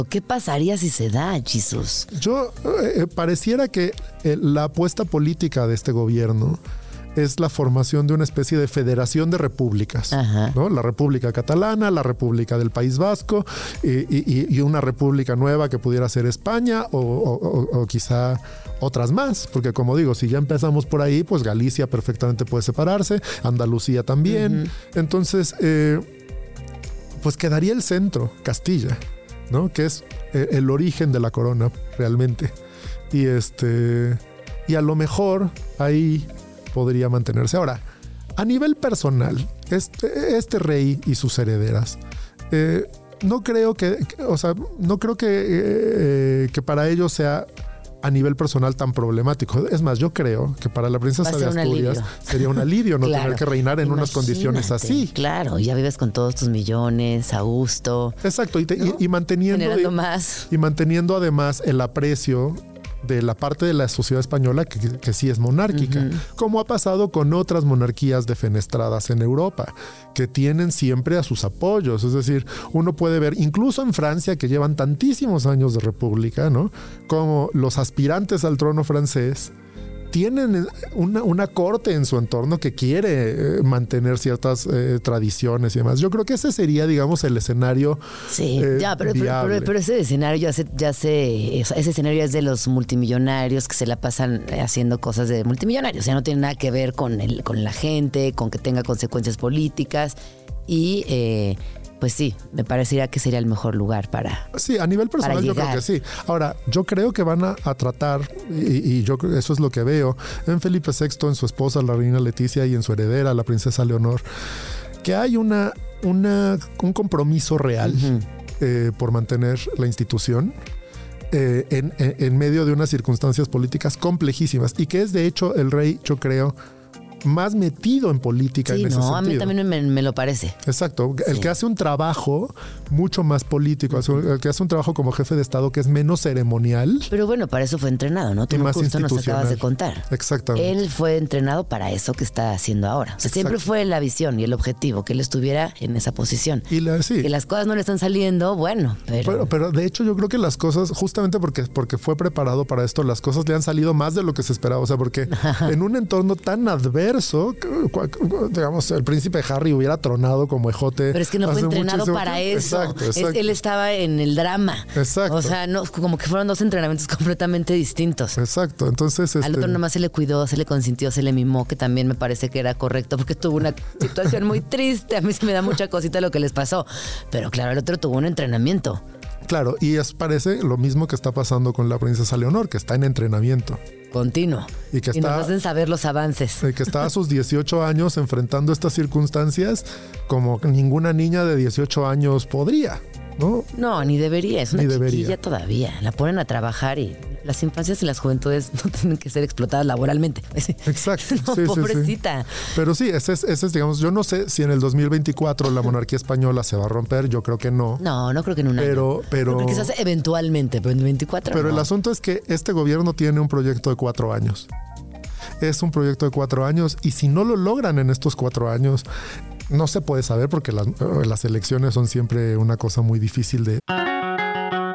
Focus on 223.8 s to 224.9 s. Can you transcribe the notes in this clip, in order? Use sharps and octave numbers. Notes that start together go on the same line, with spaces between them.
F#3
F4
C#4 F#4
F#3
F#3 G#4
F#3
F#3 F#4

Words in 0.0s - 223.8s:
¿Qué pasaría si se da, Jesús? Yo eh, pareciera que eh, la apuesta política de este gobierno es la formación de una especie de federación de repúblicas. ¿no? La República Catalana, la República del País Vasco y, y- y una república nueva que pudiera ser España o, o- o- o quizá otras más, porque como digo, si ya empezamos por ahí, pues Galicia perfectamente puede separarse, Andalucía también, entonces eh, pues quedaría el centro, Castilla, ¿no? Que es eh, el origen de la corona realmente. Y este y a lo mejor ahí podría mantenerse. Ahora, a nivel personal, este, este rey y sus herederas, eh, no creo que, o sea, no creo que, eh, que para ellos sea a nivel personal tan problemático. Es más, yo creo que para la princesa de un Asturias sería un alivio no Claro. tener que reinar en unas condiciones así. Claro, ya vives con todos tus millones, a gusto, Exacto, y, te- y- y manteniendo generando más. y manteniendo además el aprecio de la parte de la sociedad española que, que sí es monárquica, como ha pasado con otras monarquías defenestradas en Europa, que tienen siempre a sus apoyos. Es decir, uno puede ver, incluso en Francia, que llevan tantísimos años de república, ¿no? Como los aspirantes al trono francés tienen una, una corte en su entorno que quiere eh, mantener ciertas eh, tradiciones y demás. Yo creo que ese sería, digamos, el escenario Sí, eh, ya, pero, pero, pero- pero ese escenario ya se, ya se, ese escenario es de los multimillonarios que se la pasan haciendo cosas de multimillonarios. O sea, no tiene nada que ver con el, con la gente, con que tenga consecuencias políticas. Y pues sí, me parecería que sería el mejor lugar para. Sí, a nivel personal yo creo que sí. Ahora, yo creo que van a, a tratar, y, y yo creo- eso es lo que veo, en Felipe VI, en su esposa, la reina Leticia, y en su heredera, la princesa Leonor, que hay una, una, un compromiso real eh, por mantener la institución. eh, en, en- en medio de unas circunstancias políticas complejísimas y que es de hecho el rey, yo creo, más metido en política Sí, en ese no, a mí también me, me lo parece. Exacto, el Sí. que hace un trabajo mucho más político, el que hace un trabajo como jefe de Estado que es menos ceremonial. Pero bueno, para eso fue entrenado, ¿no? Tú Y más justo nos acabas de contar. Exactamente. Él fue entrenado para eso que está haciendo ahora. O sea, siempre fue la visión y el objetivo, que él estuviera en esa posición. Y la, sí. Que las cosas no le están saliendo, bueno, pero... Pero, pero de hecho yo creo que las cosas, justamente porque, porque fue preparado para esto, las cosas le han salido más de lo que se esperaba. O sea, porque en un entorno tan adverso, digamos, el príncipe Harry hubiera tronado como ejote. Pero es que no fue entrenado para tiempo. eso. Exacto, Es- exacto. él estaba en el drama. Exacto. O sea, no, como que fueron dos entrenamientos completamente distintos. Exacto. Entonces, Al este, otro nomás se le cuidó, se le consintió, se le mimó, que también me parece que era correcto, porque tuvo una situación muy triste. A mí sí me da mucha cosita lo que les pasó. Pero claro, el otro tuvo un entrenamiento. claro, y es parece lo mismo que está pasando con la princesa Leonor, que está en entrenamiento. Continuo. Y que nos está- hacen saber los avances. Eh, que está a sus 18 años enfrentando estas circunstancias como ninguna niña de 18 años podría, ¿no? No, ni debería, es una Ni debería. todavía. La ponen a trabajar y las infancias y las juventudes no tienen que ser explotadas laboralmente. Exacto. No, sí, sí, sí. pobrecita. Pero sí, ese es, ese es, digamos, yo no sé si en el 2024 la monarquía española se va a romper, yo creo que no. No, no creo que en un Pero- año. pero- que quizás eventualmente, pero en el 24 Pero no. el asunto es que este gobierno tiene un proyecto de cuatro años. Es un proyecto de cuatro años y si no lo logran en estos cuatro años, no se puede saber porque las, eh, elecciones son siempre una cosa muy difícil de-